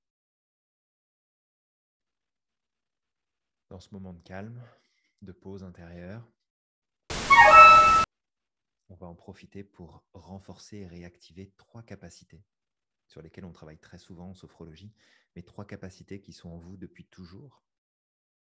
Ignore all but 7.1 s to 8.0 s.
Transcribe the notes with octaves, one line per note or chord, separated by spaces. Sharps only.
C#6
A#5
G#5
D#5
E6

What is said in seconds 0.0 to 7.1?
Dans ce moment de calme, de pause intérieure,